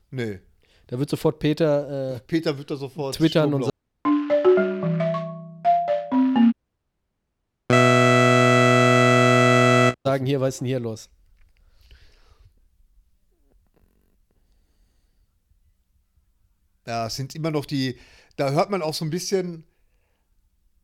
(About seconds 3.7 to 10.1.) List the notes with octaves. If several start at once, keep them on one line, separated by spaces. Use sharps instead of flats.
D4
D5
F#4
G3
E3
E5
C#6
F5
D5
C4
A#3
B2 E5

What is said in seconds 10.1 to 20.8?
sagen: Hier, was ist denn hier los? Ja, es sind immer noch die, da hört man auch so ein bisschen